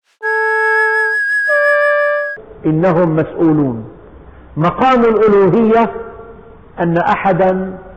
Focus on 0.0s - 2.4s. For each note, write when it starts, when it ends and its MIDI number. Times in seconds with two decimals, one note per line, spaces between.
0.23 1.13 69
0.23 2.34 92
1.50 2.33 74